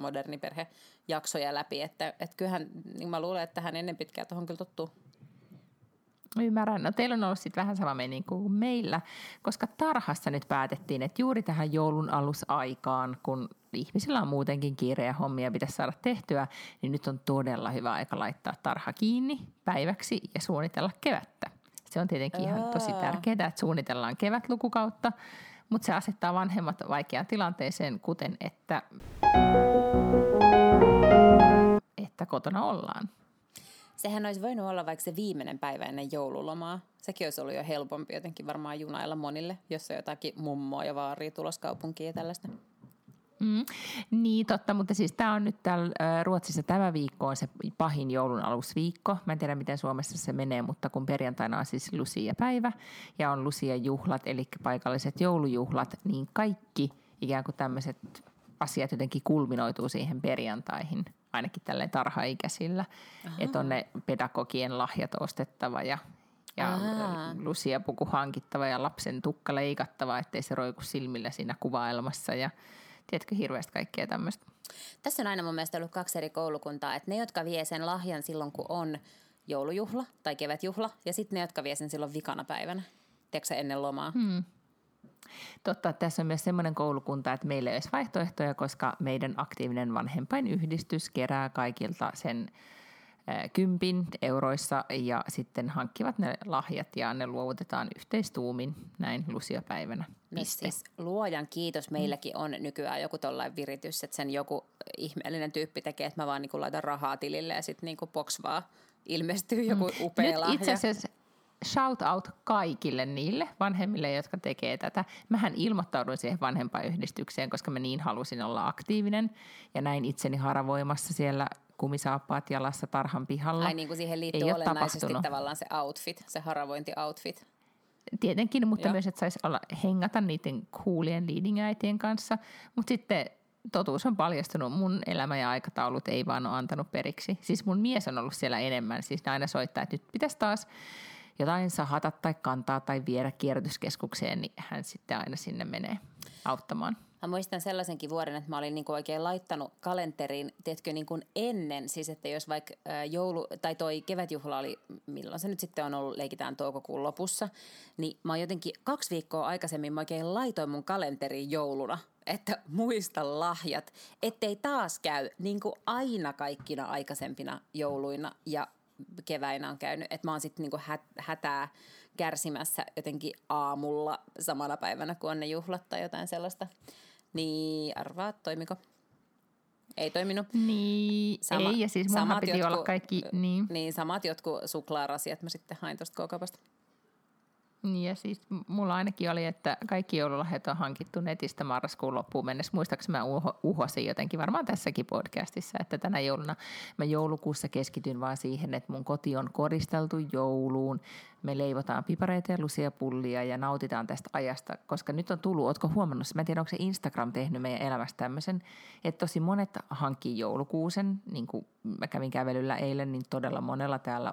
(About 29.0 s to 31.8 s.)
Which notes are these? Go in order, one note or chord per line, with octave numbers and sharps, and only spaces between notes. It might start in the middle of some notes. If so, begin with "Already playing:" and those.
G#5
B1 F#5
B3
B3
B1
B3
G#3
G#5
G#3 F#5
B1
A#4
B1
D#5
G#3 F5
B1
G#5
G#3